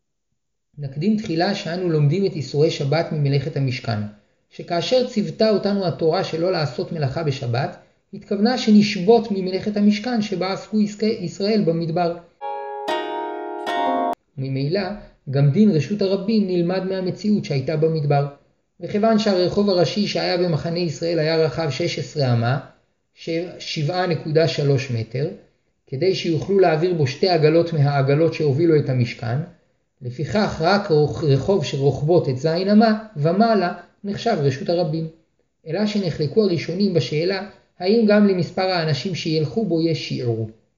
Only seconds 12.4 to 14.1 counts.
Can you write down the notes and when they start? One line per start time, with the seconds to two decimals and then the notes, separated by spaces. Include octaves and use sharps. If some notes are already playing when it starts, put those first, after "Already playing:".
Already playing: G#4 A#4 C#5 G#5
12.88 D#4 F4 F#4 A#4
13.67 D#4 F#4 C5 F5 A#5
13.77 C#4
13.86 C4
13.96 A#3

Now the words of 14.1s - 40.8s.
ממילא גם דין רשות הרבים נלמד מהמציאות שהייתה במדבר. וכיוון שהרחוב הראשי שהיה במחנה ישראל היה רחב 16 אמה, 7.3 מטר, כדי שיוכלו להעביר בו שתי עגלות מהעגלות שהובילו את המשכן, לפיכך רק רחוב שרוחבו ט"ז אמה ומעלה נחשב רשות הרבים. אלא שנחלקו הראשונים בשאלה האם גם למספר האנשים שילכו בו יש שיעור.